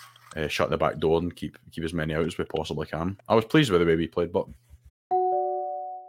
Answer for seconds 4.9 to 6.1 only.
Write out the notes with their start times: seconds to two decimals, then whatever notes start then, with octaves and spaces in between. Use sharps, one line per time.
5.11 F#4 F#5
5.32 D5